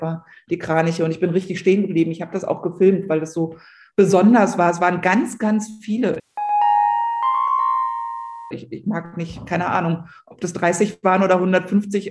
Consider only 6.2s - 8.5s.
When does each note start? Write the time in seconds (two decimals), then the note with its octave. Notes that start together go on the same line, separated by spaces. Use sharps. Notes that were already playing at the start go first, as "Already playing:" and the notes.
6.37 G#5
6.49 G#5
6.61 A#5
7.23 C6
7.34 C#6
7.47 C6
7.59 A#5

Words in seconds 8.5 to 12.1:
Ich, ich mag nicht, keine Ahnung, ob das 30 waren oder 150.